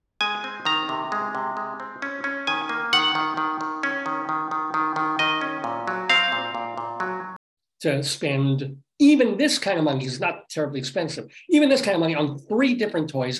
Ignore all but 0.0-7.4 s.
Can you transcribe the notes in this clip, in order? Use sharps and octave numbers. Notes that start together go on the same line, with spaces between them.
G#3 G#5
C4
D#3 A#5
C3
G#3
C3
G#3
C4
C#4
C#4
D#3 G#5
A#3
D#3 F#5
D#3
D#3
D#3
C#4
D#3
D#3
D#3
D#3
D#3
D#3 D#5
C#4
A#2
F#3
C4 F5
A#2
A#2
A#2
F#3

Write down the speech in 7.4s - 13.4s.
to spend even this kind of money is not terribly expensive. Even this kind of money on three different toys.